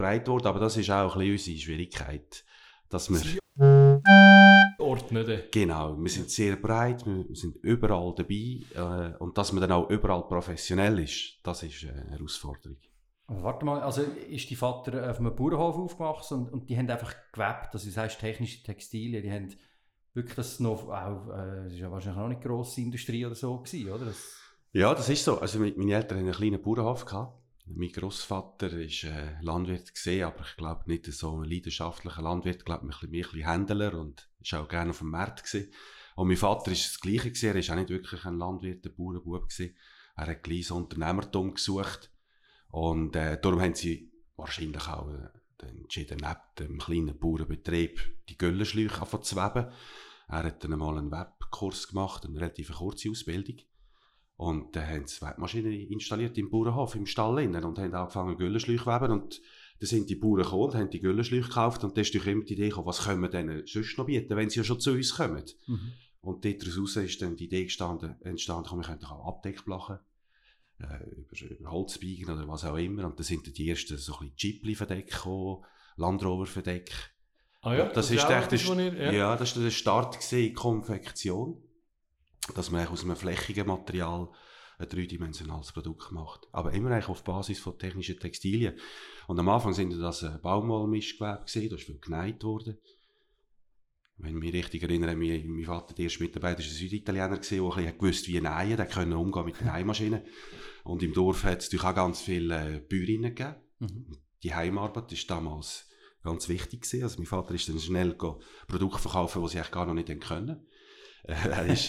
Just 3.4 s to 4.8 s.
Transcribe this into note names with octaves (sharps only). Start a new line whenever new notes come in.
C#3
G3 G5